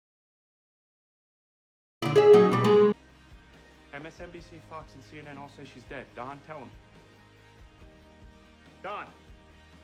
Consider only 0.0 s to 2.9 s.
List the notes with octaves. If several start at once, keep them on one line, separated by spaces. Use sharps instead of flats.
D3 E4
G#4 E5
F#3 C#4 D#4
B2 G3
G#3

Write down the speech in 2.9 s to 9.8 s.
MSNBC, Fox, and CNN all say she's dead. Don, tell them. Don.